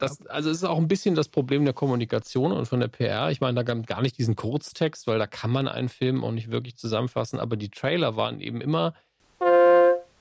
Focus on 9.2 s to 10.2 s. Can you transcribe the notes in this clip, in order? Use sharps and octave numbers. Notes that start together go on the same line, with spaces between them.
F4 C5